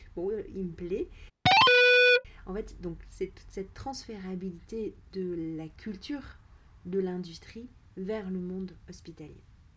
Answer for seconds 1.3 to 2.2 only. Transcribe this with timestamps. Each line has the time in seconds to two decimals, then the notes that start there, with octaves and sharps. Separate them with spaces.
1.47 F#5
1.52 G5
1.57 A5
1.62 C6
1.67 B4